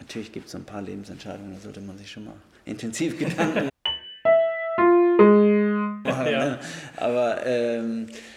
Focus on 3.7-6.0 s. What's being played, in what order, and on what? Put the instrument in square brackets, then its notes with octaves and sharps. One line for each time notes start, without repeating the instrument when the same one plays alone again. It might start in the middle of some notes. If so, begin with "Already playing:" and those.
[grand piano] F#7
E5
F4
G#3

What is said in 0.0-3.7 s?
Natürlich gibt es so ein paar Lebensentscheidungen, da sollte man sich schon mal intensiv Gedanken